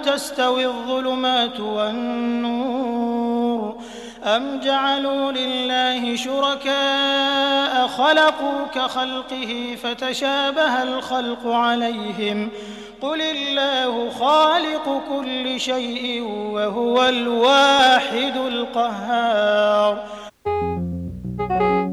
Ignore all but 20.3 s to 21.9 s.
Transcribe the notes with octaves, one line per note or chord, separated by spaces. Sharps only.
F2 G#4
F2
F3
F2
B1
B1
F#3 G#4
F#4
F#3 G#4
C#4